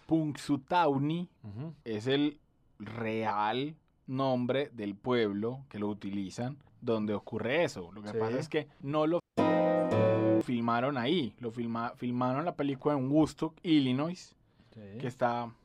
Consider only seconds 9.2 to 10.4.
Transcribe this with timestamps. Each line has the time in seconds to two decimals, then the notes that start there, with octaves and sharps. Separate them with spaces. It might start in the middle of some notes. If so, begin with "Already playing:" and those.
9.37 F3 C4 D#4 B4 D#5
9.91 A2 F#3 B3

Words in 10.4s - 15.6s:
filmaron ahí, lo filma- filmaron la película en Woodstock, Illinois, Sí. que está